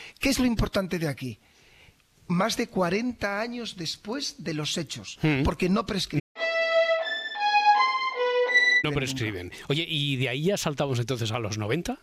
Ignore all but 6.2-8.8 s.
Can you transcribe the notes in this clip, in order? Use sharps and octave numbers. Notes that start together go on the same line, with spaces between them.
E5
A6
G#5
C6
B4
B6